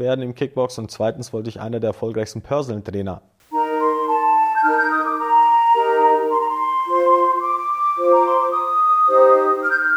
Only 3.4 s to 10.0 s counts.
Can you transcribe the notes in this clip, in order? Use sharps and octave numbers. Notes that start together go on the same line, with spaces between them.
D#4 A#4 A#5
C6
A5
G6
D#4 A#4 F6
G6
D#6
D6
A#5
D#4 G4 A#4
C6
A#5
C6
F4 C5
D6
F4 C5
A#5
C6
D6
D#6
D#4 G4 C5
F6
G6
F6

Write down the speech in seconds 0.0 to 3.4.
werden im Kickbox und zweitens wollte ich einer der erfolgreichsten Personal Trainer